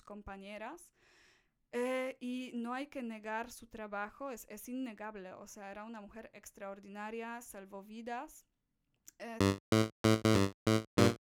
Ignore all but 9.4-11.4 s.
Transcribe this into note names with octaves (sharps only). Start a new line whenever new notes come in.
G2
A2
A2
A2
G2
A2
G2 A#2